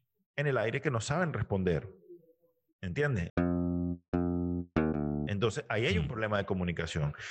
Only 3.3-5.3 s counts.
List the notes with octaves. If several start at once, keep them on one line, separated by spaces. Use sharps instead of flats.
F2
F2
D#2
D2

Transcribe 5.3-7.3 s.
Entonces, ahí hay un problema de comunicación.